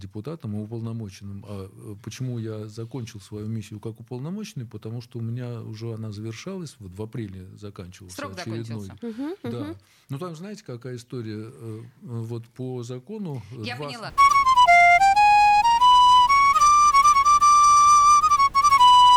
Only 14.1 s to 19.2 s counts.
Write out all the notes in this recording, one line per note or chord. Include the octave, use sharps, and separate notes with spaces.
C#6
D6
C#6
C6
B5
F5
G5
G#5
A#5
B5
C#6
D#6
D6
C#6
D6
C#6
D6
D6
D#6
D6
C#6
C#6
D6
C#6
B5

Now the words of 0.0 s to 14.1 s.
депутатом и уполномоченным. А э, почему я закончил свою миссию как уполномоченный? Потому что у меня уже она завершалась, вот в апреле заканчивался Срок очередной. закончился. Да. Ну там, знаете, какая история? Э, Вот по закону Я два, поняла.